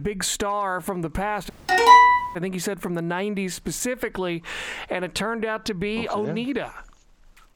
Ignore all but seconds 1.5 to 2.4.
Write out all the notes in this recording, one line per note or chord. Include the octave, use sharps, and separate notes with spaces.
F#4
A#4
B5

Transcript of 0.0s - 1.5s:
big star from the past.